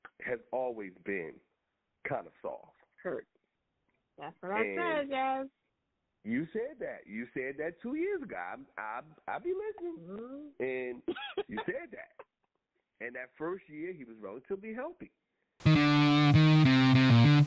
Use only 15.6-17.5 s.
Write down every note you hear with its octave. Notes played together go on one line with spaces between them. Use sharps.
D#3
D3
D#3
C3
C3
A#2
D3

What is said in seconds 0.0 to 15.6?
has always been kind of soft. Hurt. That's what I said, guys. You said that. You said that two years ago. I I I be listening. Mhm. And you said that. And that first year, he was relatively healthy.